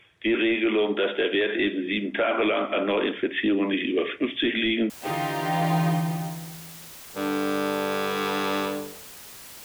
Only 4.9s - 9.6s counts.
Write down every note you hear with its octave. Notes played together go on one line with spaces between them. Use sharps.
D3 E3 D#4 F4 G4
G2 D3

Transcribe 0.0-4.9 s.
die Regelung, dass der Wert eben sieben Tage lang an Neuinfizierungen nicht über 50 liegen